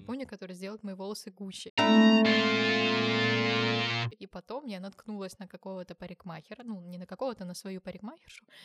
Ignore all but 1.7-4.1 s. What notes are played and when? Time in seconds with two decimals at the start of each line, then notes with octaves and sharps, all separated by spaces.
1.78 G#3 A3 C4 D4 E4 A4 A#5
2.26 A#2 F4